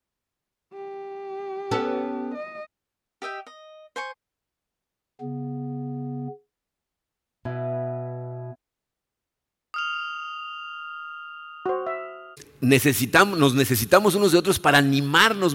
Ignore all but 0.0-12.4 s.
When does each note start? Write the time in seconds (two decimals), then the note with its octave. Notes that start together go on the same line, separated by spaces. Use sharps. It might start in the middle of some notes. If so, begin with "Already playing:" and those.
0.74 G4
1.71 B3 C#4 A4
2.35 D#5
3.22 G4 D#5 E5 G5
3.47 D#5
3.96 C5 G#5 C#6
5.21 C#3 B3
7.45 B2 E4 B4 F#5
9.74 D#6 F6 F7
11.66 F#4 C5
11.87 E5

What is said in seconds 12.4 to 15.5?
necesitamos, nos necesitamos unos de otros para animarnos